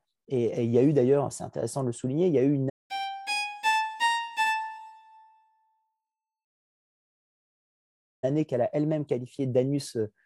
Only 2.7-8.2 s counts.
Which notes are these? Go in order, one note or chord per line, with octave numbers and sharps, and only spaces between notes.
G5
G#5
A5
A#5
A5